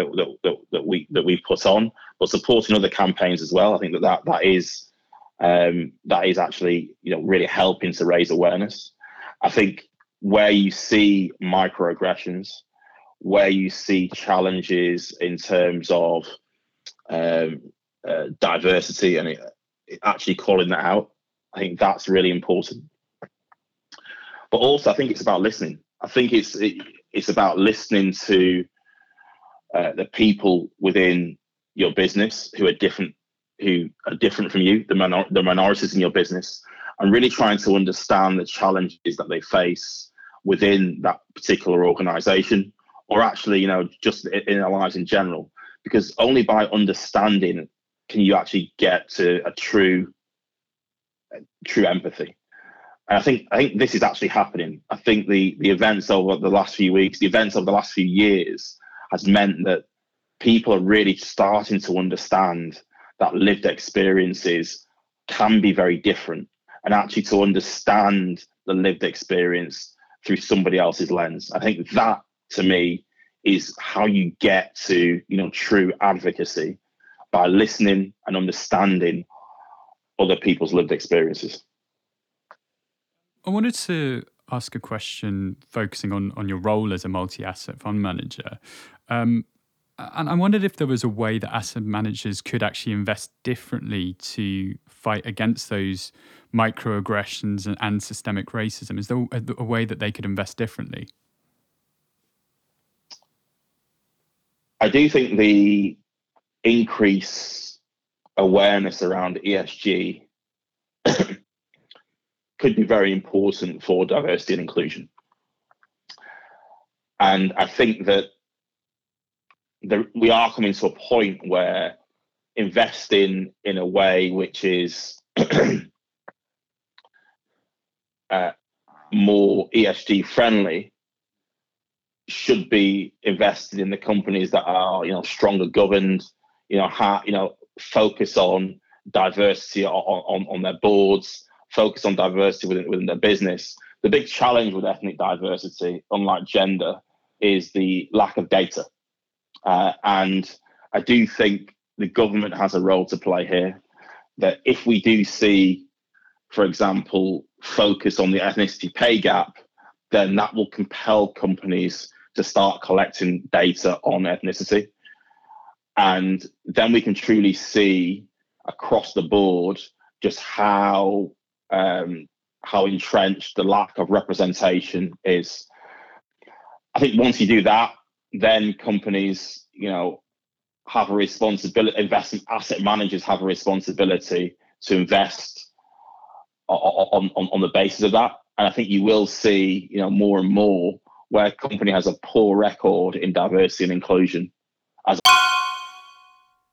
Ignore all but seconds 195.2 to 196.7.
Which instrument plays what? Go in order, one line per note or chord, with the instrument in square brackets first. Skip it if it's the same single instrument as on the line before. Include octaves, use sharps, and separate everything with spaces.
[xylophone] F#5 C6 C#6 F6 F#6 D#7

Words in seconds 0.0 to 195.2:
that, that, that, we that we put on, but supporting other campaigns as well. I think that that, that is um, that is actually you know really helping to raise awareness. I think where you see microaggressions, where you see challenges in terms of um, uh, diversity and it, actually calling that out, I think that's really important. But also, I think it's about listening. I think it's it, it's about listening to uh, the people within your business who are different, who are different from you, the, minor- the minorities in your business, and really trying to understand the challenges that they face within that particular organization, or actually, you know, just in their lives in general. Because only by understanding can you actually get to a true, a true empathy. And I think I think this is actually happening. I think the the events over the last few weeks, the events over the last few years, has meant that people are really starting to understand that lived experiences can be very different, and actually to understand the lived experience through somebody else's lens. I think that to me is how you get to you know true advocacy by listening and understanding other people's lived experiences. I wanted to ask a question focusing on, on your role as a multi asset fund manager. Um, and I wondered if there was a way that asset managers could actually invest differently to fight against those microaggressions and, and systemic racism. Is there a, a way that they could invest differently? I do think the increase awareness around ESG could be very important for diversity and inclusion. And I think that we are coming to a point where investing in a way which is uh, more ESG friendly should be invested in the companies that are you know stronger governed, you know, ha- you know, focus on diversity on, on, on their boards, focus on diversity within, within their business. The big challenge with ethnic diversity, unlike gender, is the lack of data. Uh, and I do think the government has a role to play here. That if we do see, for example, focus on the ethnicity pay gap, then that will compel companies to start collecting data on ethnicity. And then we can truly see across the board just how um, how entrenched the lack of representation is. I think once you do that, then companies, you know, have a responsibility. Investment asset managers have a responsibility to invest on, on on the basis of that. And I think you will see, you know, more and more where a company has a poor record in diversity and inclusion as